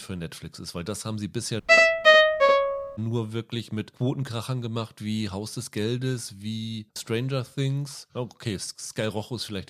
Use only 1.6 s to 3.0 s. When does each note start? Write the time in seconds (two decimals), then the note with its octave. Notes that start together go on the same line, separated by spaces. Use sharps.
1.69 E5
2.05 D#5
2.40 C#5